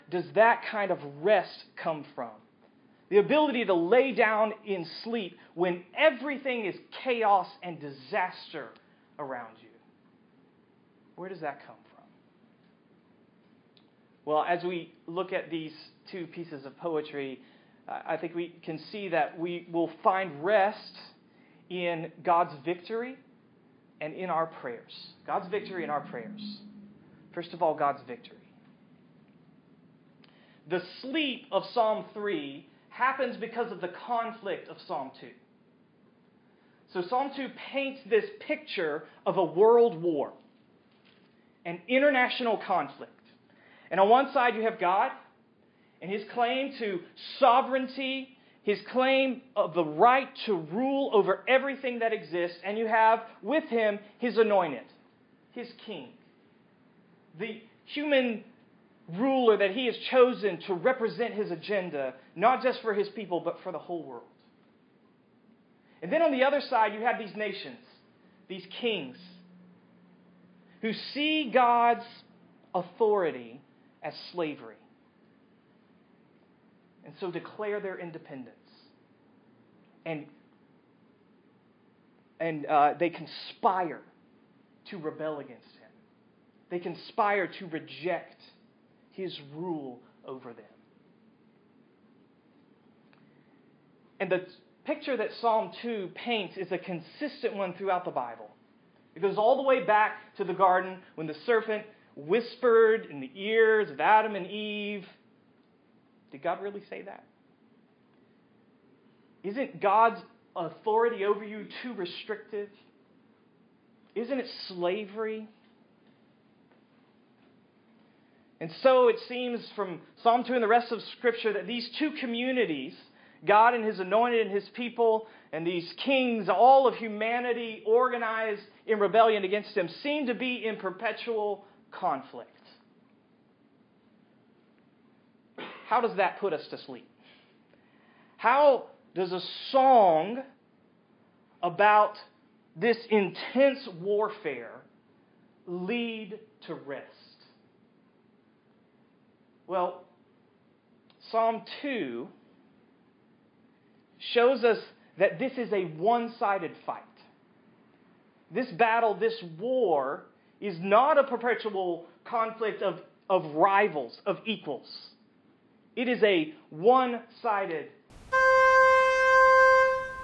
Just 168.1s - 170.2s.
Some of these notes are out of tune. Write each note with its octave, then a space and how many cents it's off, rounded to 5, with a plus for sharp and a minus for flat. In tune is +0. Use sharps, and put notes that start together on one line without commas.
C5 +0